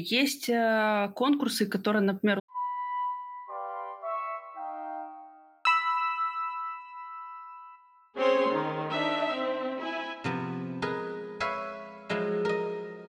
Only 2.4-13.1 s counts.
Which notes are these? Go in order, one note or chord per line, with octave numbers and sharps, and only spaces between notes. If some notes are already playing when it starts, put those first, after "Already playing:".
B5
G4 B4 D5 F5 G5 C6
E5 C#6
D#4 F5 G5
B5 E6
C4 C#4 G#4 C5 C#5 C6
D#3
D4 D#4 E5
C4
E4 E5 G#5
C3 F3 B3
G#3 G#4 A#4 B4
B4 C#5 E5 F5 G#5 B5
F3 F#3 G#3 E4
A#4 D#5